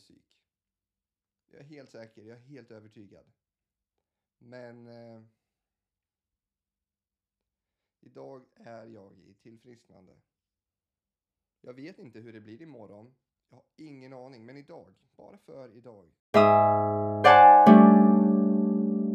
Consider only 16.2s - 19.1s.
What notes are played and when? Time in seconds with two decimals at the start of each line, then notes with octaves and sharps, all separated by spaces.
16.34 G#2 E5 D#6
17.24 C5 D5 F#5 G#5 A5
17.66 G3 A3 C#4 D4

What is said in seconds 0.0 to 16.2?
psyk. Jag är helt säker, jag är helt övertygad. Men eh, idag är jag i tillfrisknande. Jag vet inte hur det blir imorgon. Jag har ingen aning, men idag, bara för idag,